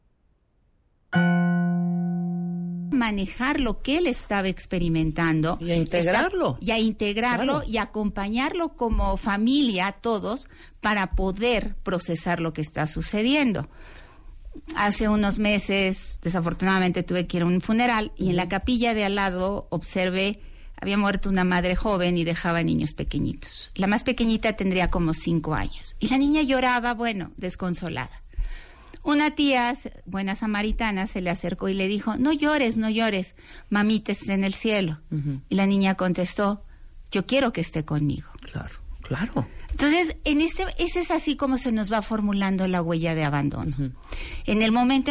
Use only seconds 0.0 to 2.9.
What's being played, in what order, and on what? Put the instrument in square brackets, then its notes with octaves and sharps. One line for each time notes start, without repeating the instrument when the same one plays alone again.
[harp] F3 F#5 F#6